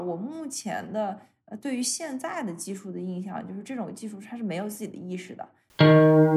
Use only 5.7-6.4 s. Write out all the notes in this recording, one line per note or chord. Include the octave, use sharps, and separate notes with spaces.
D#3